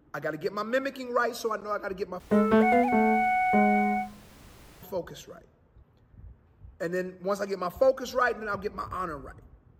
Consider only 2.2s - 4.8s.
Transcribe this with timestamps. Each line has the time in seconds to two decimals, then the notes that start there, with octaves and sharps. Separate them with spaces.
2.31 G#3 A4
2.51 A3
2.61 F#5
2.72 B3 F5
2.84 G#5
2.88 A3 F#5
3.53 G#3